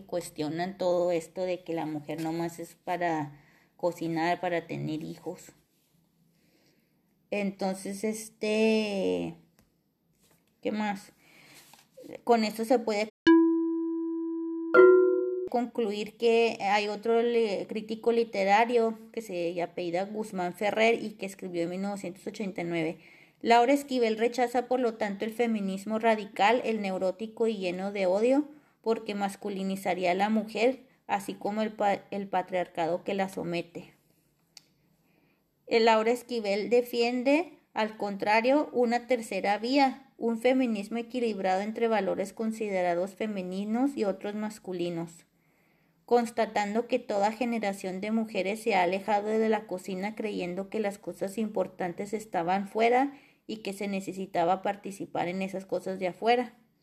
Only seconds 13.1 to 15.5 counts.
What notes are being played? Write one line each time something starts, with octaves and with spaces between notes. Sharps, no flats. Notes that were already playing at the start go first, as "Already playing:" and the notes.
E4
F4 F#4 B4